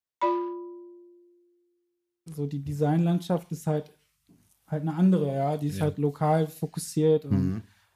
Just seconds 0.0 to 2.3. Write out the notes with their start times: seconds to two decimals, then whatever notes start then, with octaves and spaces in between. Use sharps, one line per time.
0.21 F4 D5 B5